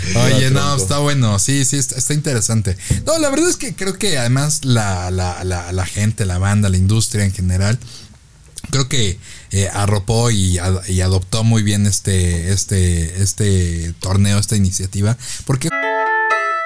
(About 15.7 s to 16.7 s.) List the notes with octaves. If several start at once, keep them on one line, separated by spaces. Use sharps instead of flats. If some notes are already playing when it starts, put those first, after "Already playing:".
Already playing: C#4 E5
A4
F4
G#4 E5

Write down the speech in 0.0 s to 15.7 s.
Oye, no, está bueno, sí, sí, está, está interesante. No, la verdad es que creo que además la, la, la, la gente, la banda, la industria en general, creo que eh, arropó y, ad- y adoptó muy bien este, este, este torneo, esta iniciativa, porque